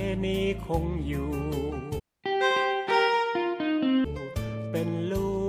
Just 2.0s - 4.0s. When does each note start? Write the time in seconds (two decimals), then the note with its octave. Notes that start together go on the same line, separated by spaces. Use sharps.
2.26 G4
2.41 C5
2.56 G4
2.88 G4 A#4
3.35 F4
3.60 D#4
3.82 C4